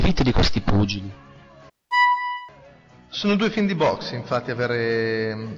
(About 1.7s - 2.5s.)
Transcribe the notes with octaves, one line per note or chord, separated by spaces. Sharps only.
B5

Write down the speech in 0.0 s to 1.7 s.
vite di questi pugili.